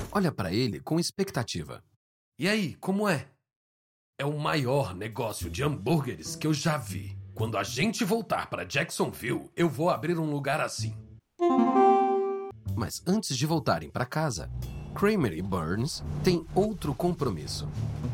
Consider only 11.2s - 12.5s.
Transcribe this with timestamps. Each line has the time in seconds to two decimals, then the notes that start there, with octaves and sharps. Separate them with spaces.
11.41 F4
11.50 C4
11.58 A#3
11.67 C4
11.75 G4